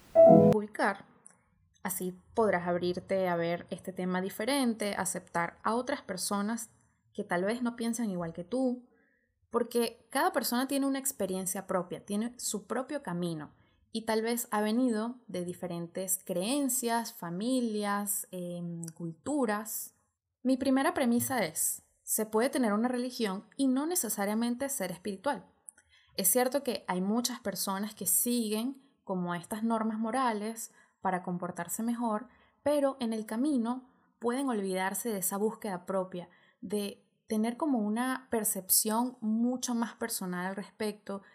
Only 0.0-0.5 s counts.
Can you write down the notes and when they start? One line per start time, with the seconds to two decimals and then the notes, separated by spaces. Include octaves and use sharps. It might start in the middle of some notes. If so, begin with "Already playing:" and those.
0.15 E5
0.26 A2 E3 G#3 B3 F5